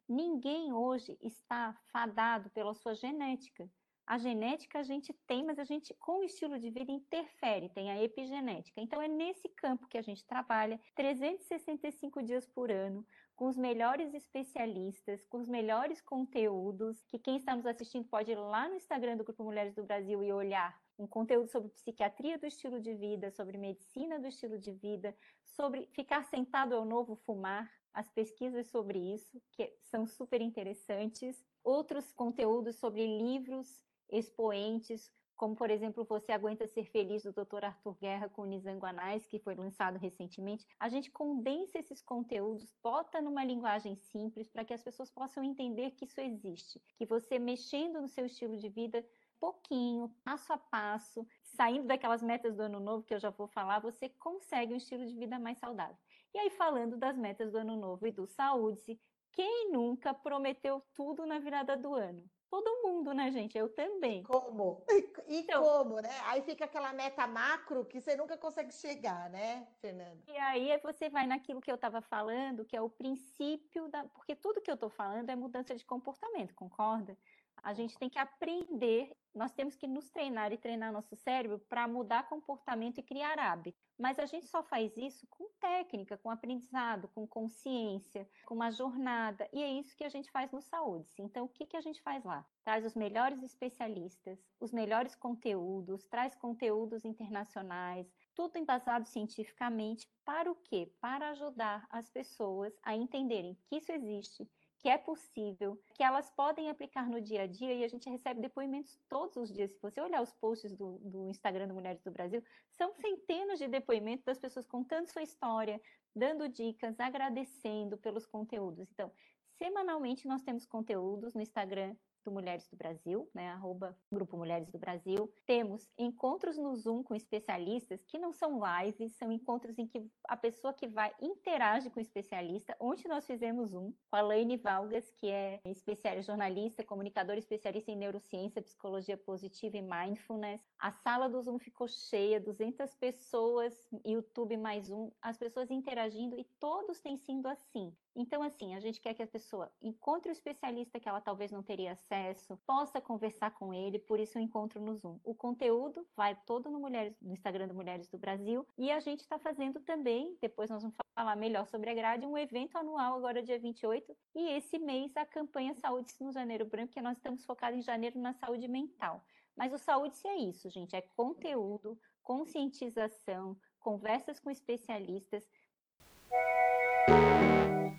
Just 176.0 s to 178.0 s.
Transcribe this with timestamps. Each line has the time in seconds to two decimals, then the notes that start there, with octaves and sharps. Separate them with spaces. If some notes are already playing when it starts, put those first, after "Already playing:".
176.31 B4 E5 F#5
177.08 D#2 G#4 A4 A#5
177.39 D#3 G3 C#7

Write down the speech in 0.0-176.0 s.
Ninguém hoje está fadado pela sua genética. A genética a gente tem, mas a gente, com o estilo de vida, interfere, tem a epigenética. Então, é nesse campo que a gente trabalha 365 dias por ano, com os melhores especialistas, com os melhores conteúdos, que quem está nos assistindo pode ir lá no Instagram do Grupo Mulheres do Brasil e olhar um conteúdo sobre psiquiatria do estilo de vida, sobre medicina do estilo de vida, sobre ficar sentado é o novo fumar, as pesquisas sobre isso, que são super interessantes, outros conteúdos sobre livros expoentes, como por exemplo Você Aguenta Ser Feliz, do Dr. Arthur Guerra com Nizanguanais, que foi lançado recentemente, a gente condensa esses conteúdos, bota numa linguagem simples para que as pessoas possam entender que isso existe, que você mexendo no seu estilo de vida pouquinho, passo a passo, saindo daquelas metas do ano novo que eu já vou falar, você consegue um estilo de vida mais saudável. E aí, falando das metas do ano novo e do saúde, quem nunca prometeu tudo na virada do ano? Todo mundo, né, gente? Eu também. Como? E então, como, né? Aí fica aquela meta macro que você nunca consegue chegar, né, Fernanda? E aí você vai naquilo que eu estava falando, que é o princípio da. Porque tudo que eu estou falando é mudança de comportamento, concorda? A gente tem que aprender, nós temos que nos treinar e treinar nosso cérebro para mudar comportamento e criar hábito. Mas a gente só faz isso com técnica, com aprendizado, com consciência, com uma jornada. E é isso que a gente faz no Saúde. Então, o que, que a gente faz lá? Traz os melhores especialistas, os melhores conteúdos, traz conteúdos internacionais, tudo embasado cientificamente. Para o quê? Para ajudar as pessoas a entenderem que isso existe que é possível, que elas podem aplicar no dia a dia e a gente recebe depoimentos todos os dias. Se você olhar os posts do, do Instagram do Mulheres do Brasil, são centenas de depoimentos das pessoas contando sua história, dando dicas, agradecendo pelos conteúdos. Então, semanalmente nós temos conteúdos no Instagram do Mulheres do Brasil, né, arroba Grupo Mulheres do Brasil. Temos encontros no Zoom com especialistas, que não são lives, são encontros em que a pessoa que vai interage com o especialista. Ontem nós fizemos um com a Laine Valgas, que é especialista, jornalista, comunicadora especialista em neurociência, psicologia positiva e mindfulness. A sala do Zoom ficou cheia, 200 pessoas, YouTube mais um, as pessoas interagindo e todos têm sido assim. Então, assim, a gente quer que a pessoa encontre o especialista que ela talvez não teria acesso, possa conversar com ele, por isso o encontro no Zoom. O conteúdo vai todo no, Mulheres, no Instagram do Mulheres do Brasil e a gente está fazendo também, depois nós vamos falar melhor sobre a grade, um evento anual agora dia 28 e esse mês a campanha Saúde no Janeiro Branco, que nós estamos focados em janeiro na saúde mental. Mas o saúde é isso, gente, é conteúdo, conscientização, conversas com especialistas,